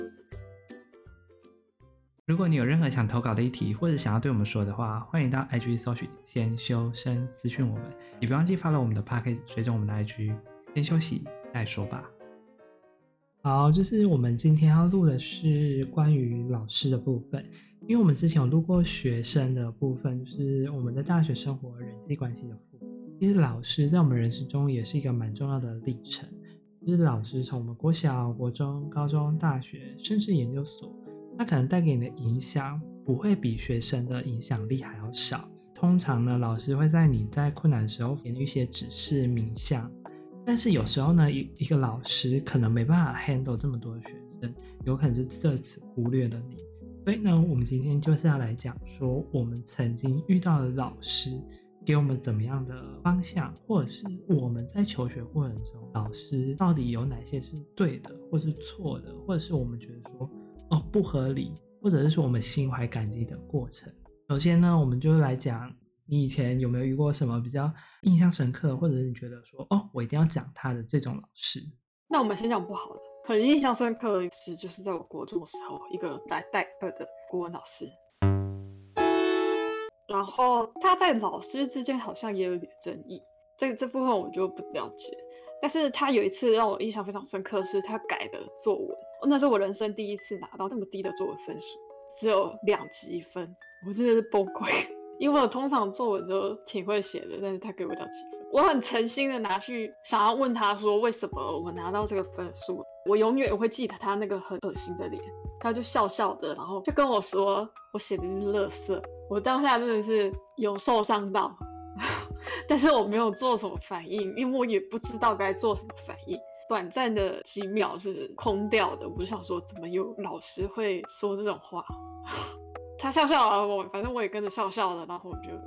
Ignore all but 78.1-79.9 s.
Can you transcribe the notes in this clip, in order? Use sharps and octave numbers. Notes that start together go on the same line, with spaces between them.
G2
E4 F#4 A4 G#5